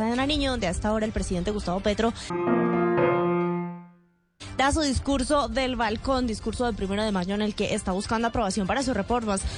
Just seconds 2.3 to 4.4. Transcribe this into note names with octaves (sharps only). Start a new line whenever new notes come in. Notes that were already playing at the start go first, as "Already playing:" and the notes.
Already playing: F3 D#6
A#3
F4
F3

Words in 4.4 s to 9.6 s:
da su discurso del balcón, discurso del primero de mayo en el que está buscando aprobación para sus reformas.